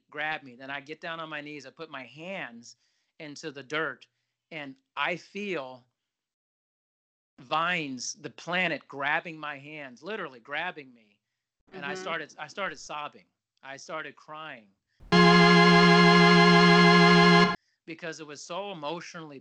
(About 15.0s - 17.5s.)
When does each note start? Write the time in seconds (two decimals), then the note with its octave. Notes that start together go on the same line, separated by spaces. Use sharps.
15.12 F3 G#4 C6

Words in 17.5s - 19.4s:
because it was so emotionally